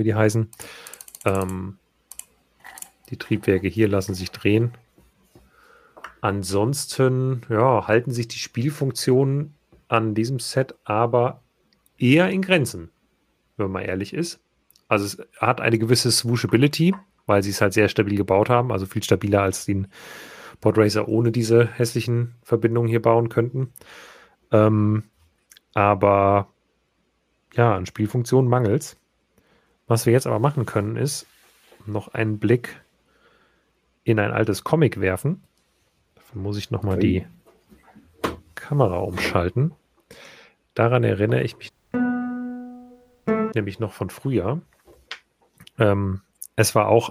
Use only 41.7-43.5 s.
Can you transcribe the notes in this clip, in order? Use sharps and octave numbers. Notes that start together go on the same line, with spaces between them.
B3
A3